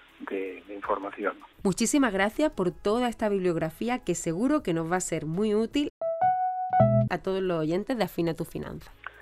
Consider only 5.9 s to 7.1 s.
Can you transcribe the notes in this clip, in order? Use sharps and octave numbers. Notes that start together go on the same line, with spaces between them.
E5
F#5
F#5
C#2 B2 G#3 E5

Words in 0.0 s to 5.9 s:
de, de, información. Muchísimas gracias por toda esta bibliografía que seguro que nos va a ser muy útil